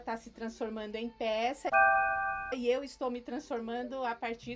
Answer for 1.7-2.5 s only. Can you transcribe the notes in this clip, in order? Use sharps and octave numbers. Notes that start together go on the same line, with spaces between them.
E5 G5 D6 F#6 G6 D#7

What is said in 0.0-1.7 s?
está se transformando em peça